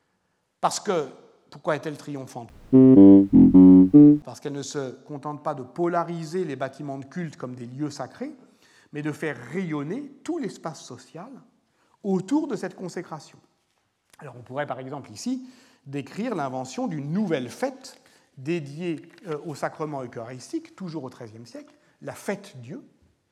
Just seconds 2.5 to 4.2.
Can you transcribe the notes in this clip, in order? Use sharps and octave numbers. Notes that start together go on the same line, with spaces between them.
C3
G2
F1
F#2
D3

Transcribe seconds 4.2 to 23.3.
Parce qu'elle ne se contente pas de polariser les bâtiments de culte comme des lieux sacrés, mais de faire rayonner tout l'espace social autour de cette consécration. Alors on pourrait par exemple ici décrire l'invention d'une nouvelle fête dédiée euh, au sacrement eucharistique, toujours au XIIIe siècle, la fête Dieu,